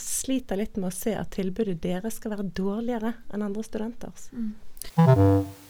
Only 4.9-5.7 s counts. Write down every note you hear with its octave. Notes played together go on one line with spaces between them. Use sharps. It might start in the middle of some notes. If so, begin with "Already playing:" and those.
E3
C3
G2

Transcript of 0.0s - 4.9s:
sliter litt med å se at tilbudet deres skal være dårligere enn andre studenters. Mm.